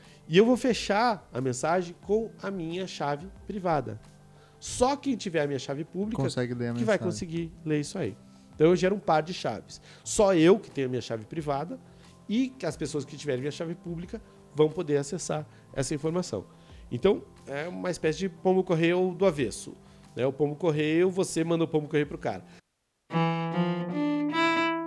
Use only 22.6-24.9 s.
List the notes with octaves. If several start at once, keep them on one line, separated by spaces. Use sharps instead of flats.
E3
F3
D4
E4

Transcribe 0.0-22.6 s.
E eu vou fechar a mensagem com a minha chave privada. Só quem tiver a minha chave pública Consegue ler a que vai mensagem. conseguir ler isso aí. Então eu gero um par de chaves. Só eu que tenho a minha chave privada e as pessoas que tiverem minha chave pública vão poder acessar essa informação. Então é uma espécie de pombo correio do avesso. Né? O pombo correio, você manda o pombo correio pro cara.